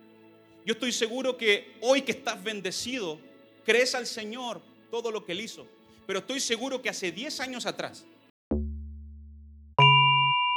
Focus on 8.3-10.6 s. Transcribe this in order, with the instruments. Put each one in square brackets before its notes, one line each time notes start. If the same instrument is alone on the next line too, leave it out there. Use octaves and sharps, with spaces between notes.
[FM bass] D2
[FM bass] C#3 [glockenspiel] B5 D7 F7